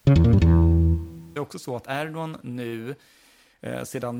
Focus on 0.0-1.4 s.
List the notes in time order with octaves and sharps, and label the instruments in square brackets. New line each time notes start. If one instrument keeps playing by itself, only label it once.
[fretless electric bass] C#3
E2
A#2
G2
E2